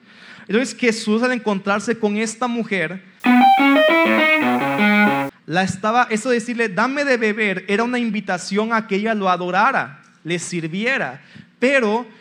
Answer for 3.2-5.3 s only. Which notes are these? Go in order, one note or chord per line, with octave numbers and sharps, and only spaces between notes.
B3
G5
C#4
D#5
E4
A2
D#4
B2
C#3
G#3
C#3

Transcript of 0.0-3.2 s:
Entonces Jesús al encontrarse con esta mujer,